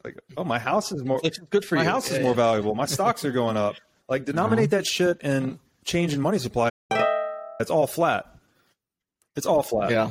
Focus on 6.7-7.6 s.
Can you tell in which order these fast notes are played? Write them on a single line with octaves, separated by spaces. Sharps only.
G5 E5 D#5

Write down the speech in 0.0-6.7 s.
Like, oh, my house is more good for my you. My house is more valuable. My stocks are going up. Like, denominate mm-hmm. that shit and change in money supply.